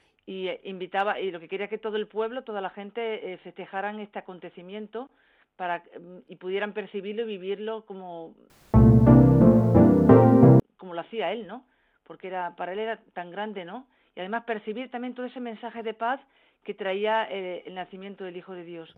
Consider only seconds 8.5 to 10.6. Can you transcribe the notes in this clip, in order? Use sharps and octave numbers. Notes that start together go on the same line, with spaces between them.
C2 A#2 A3
C2 C3 E3 A#3 D4
A#2 F3 A3
F2 E3 G3 A#3 D4
A#2 A3 C4 G4 A#4
C3 E3 G3 A#3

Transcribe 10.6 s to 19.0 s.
como lo hacía él, ¿no? Porque era, para él era tan grande, ¿no? Y además percibir también todo ese mensaje de paz que traía eh, el nacimiento del Hijo de Dios.